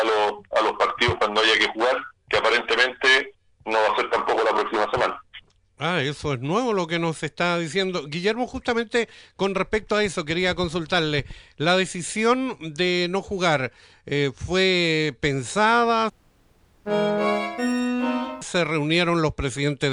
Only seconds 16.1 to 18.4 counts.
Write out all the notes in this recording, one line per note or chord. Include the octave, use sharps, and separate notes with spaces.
E3 G#3 A#4
E4 C#5 F5
B3 A#6
C4 D#4